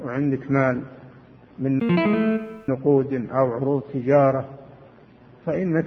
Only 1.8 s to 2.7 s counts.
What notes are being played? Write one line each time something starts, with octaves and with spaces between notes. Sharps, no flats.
A#3
F3
E4
G#3
A3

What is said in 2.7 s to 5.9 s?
نقود أو عروض تجارة فإنك